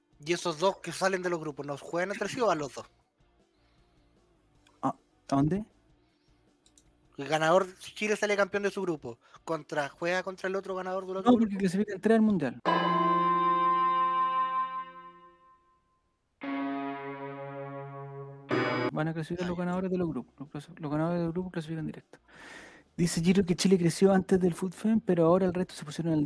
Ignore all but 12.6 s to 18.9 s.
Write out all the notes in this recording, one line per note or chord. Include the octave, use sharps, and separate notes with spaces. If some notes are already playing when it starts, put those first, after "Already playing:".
F3 C4 E4 B5
C#3
B2 D3 C4 E4 D5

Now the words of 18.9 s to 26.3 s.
Van a clasificar Ah, los ganadores de los grupos. Los, los ganadores del grupo clasifican directo. Dice Giro que Chile creció antes del FUTFEM, pero ahora el resto se pusieron al